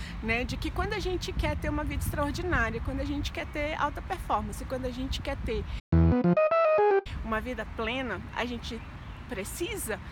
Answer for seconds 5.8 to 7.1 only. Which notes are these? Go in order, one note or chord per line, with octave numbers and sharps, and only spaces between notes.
E2
B3
F3
D#5
E5
D#5
G#4
G4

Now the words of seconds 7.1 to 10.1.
uma vida plena, a gente precisa